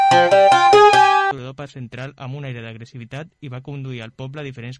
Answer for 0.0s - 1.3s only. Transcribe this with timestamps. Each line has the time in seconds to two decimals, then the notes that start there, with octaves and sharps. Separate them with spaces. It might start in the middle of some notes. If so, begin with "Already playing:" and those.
Already playing: G5
0.11 F3
0.31 G3 G5
0.52 F4
0.72 G#4 G#5
0.93 G4